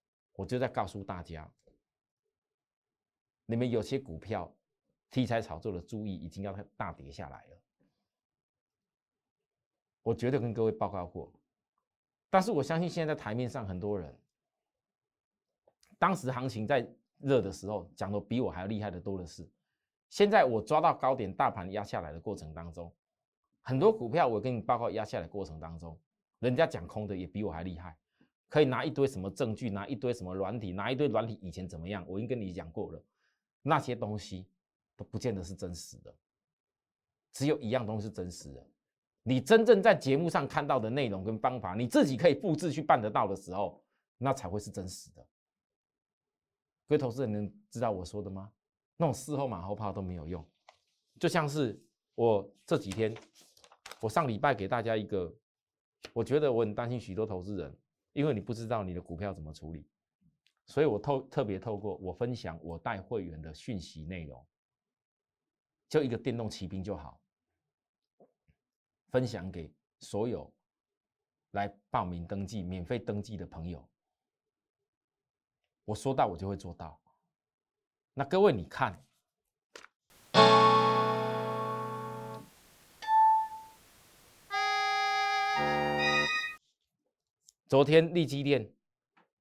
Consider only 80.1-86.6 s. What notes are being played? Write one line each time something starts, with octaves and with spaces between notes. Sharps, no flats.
B2 E3 F#3 A3 C#4
A5
G#4 G5
D2 A#5
D#6 A#6 B6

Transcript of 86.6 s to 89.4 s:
昨天利基店